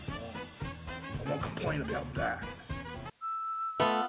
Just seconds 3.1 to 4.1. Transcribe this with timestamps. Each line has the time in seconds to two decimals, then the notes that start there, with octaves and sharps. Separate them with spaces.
3.21 E6
3.80 A3 B3 F4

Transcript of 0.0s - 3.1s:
I won't complain about that.